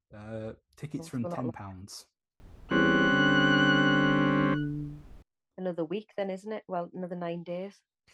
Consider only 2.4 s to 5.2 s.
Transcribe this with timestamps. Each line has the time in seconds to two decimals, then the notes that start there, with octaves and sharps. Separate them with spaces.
2.71 E2 G3 C4 C#4 F#6
3.12 D3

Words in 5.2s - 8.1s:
Another week, then, isn't it? Well, another nine days.